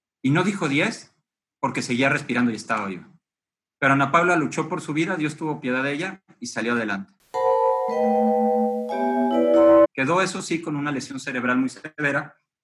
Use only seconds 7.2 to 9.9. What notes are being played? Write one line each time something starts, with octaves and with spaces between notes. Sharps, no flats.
A#4 C5 F#5 A5 B5
A3 B4 D#5 G5
B3 G4 C#5 E5 G#5
E4 B4 D5
E4 C#5 D5 F#5 A#5 C6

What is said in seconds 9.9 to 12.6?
Quedó eso sí con una lesión cerebral muy severa